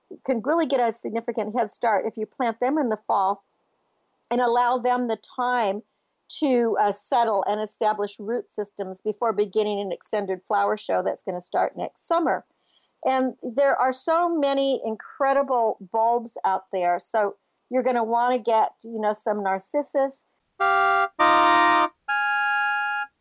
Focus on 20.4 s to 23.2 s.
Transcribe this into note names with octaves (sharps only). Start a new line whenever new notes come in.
G4 F5
D#4 F4 D#5 A#5 D6
G#5 F6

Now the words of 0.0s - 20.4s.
can really get a significant head start if you plant them in the fall and allow them the time to uh, settle and establish root systems before beginning an extended flower show that's going to start next summer. And there are so many incredible bulbs out there. So you're going to want to get, you know, some narcissus.